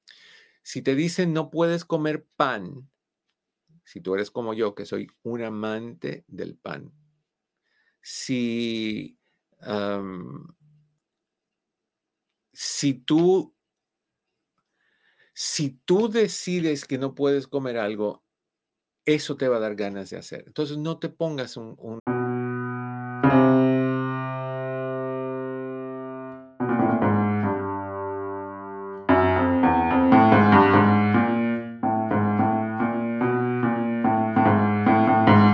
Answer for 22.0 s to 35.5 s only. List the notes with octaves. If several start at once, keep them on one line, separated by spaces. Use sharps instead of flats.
B2
C#3
C3
B2
A#2
A2
A#2
G#2
G2
F#2
F2
E2
F2
A2
G#2
G2
G#2
A#2
A2
G#2
A2
A#2
B2
A#2
A2
A2
G#2
A2
A2
G#2